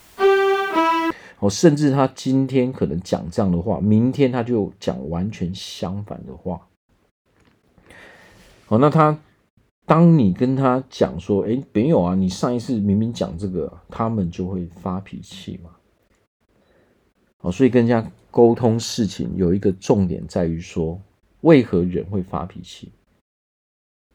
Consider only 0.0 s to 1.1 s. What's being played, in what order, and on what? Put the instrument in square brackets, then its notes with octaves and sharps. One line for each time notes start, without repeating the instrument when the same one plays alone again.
[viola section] G4
E4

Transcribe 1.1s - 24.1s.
哦，甚至他今天可能讲这样的话，明天他就讲完全相反的话。哦，那他当你跟他讲说，哎，没有啊，你上一次明明讲这个，他们就会发脾气嘛。哦，所以跟人家。沟通事情有一个重点在于说，为何人会发脾气？